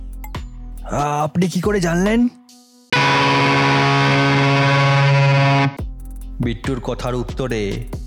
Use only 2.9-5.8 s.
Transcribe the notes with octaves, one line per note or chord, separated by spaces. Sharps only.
C#3 B4